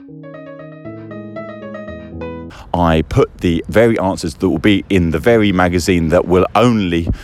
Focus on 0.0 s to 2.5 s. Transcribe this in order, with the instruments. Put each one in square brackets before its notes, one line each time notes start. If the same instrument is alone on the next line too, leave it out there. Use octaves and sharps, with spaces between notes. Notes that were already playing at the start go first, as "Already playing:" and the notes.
Already playing: [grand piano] C#4
D#3
[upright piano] C#5
[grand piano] C#4 [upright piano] D#5
[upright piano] C#5
[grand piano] D#3 [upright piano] D#5
[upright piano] D#5
[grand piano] A2 [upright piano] E5
[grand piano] G#3 [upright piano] D#5
[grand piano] A2 [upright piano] E5
[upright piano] D#5
[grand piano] G#3 [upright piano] C#5
[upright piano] D#5
[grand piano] E2 [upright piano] D#5
[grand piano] E2
[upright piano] B4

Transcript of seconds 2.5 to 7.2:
I put the very answers that will be in the very magazine that will only